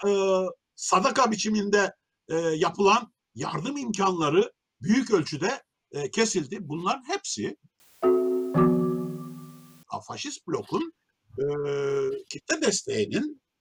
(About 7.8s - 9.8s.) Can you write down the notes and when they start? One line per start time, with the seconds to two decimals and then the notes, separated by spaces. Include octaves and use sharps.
8.03 C4 F#4 A4 E5
8.54 D#3 F3 B3 F#4 D6